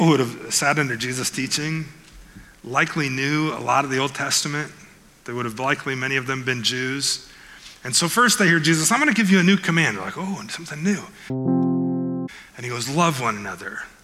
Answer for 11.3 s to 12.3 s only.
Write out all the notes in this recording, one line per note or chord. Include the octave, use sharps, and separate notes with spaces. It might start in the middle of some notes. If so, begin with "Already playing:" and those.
Already playing: C3
F3 C4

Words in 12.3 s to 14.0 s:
And he goes, love one another.